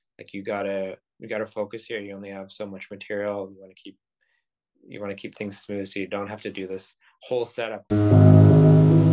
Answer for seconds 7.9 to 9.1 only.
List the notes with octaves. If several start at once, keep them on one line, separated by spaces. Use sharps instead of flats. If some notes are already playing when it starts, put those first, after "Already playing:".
Already playing: G#2
G#1
G#1
E3